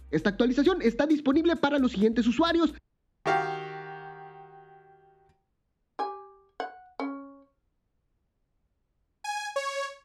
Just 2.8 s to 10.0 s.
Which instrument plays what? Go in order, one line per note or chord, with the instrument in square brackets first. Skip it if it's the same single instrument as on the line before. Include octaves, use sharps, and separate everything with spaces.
[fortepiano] D#3 F#4 G4 F5
[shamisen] G4 G#5
F#5
C#4
[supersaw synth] G#5
C#5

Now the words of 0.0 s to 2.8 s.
Esta actualización está disponible para los siguientes usuarios,